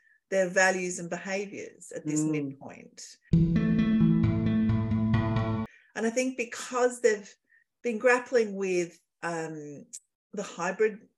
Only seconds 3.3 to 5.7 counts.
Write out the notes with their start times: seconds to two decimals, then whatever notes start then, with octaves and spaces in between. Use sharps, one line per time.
3.33 E3
3.56 A3
3.78 A3
4.00 E3
4.23 A2
4.46 A3
4.69 A2
4.91 A2
5.13 A2
5.36 A2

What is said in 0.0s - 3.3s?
their values and behaviors at this mm. midpoint.